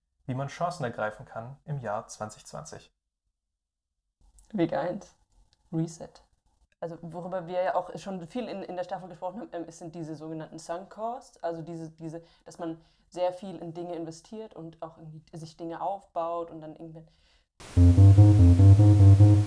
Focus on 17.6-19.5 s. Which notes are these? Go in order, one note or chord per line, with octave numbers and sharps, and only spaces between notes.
F2
G2
G#2
F2
G2
G#2
G2
G#2